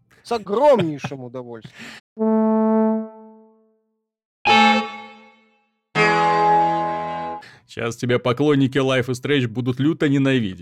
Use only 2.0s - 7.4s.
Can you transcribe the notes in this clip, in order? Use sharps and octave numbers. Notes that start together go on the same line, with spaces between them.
A3
A3 A4 C5 G#5
E2 G#3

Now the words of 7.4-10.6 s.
Сейчас тебя поклонники Life is Strange будут люто ненавидеть.